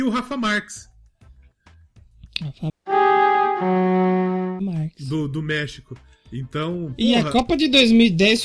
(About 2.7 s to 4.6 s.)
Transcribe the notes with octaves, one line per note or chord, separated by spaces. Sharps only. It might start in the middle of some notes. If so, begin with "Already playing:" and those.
G4 G#4
F#3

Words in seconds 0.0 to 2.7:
o Rafa Marques, Rafa